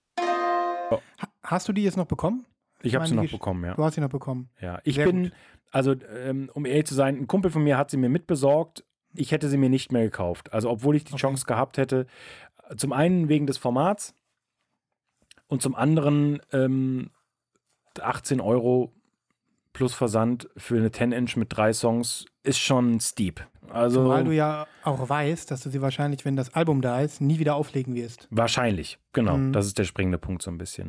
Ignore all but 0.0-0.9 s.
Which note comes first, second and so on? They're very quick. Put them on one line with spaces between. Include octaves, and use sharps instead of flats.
F4 D#5 C5